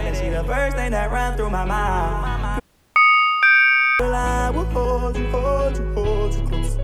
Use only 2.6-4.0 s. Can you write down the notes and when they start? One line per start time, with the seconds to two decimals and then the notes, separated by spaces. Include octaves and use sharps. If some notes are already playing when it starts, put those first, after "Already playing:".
2.96 D#6 C#7
3.43 G6 D7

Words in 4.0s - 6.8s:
Girl, I will hold you, hold you, hold you close.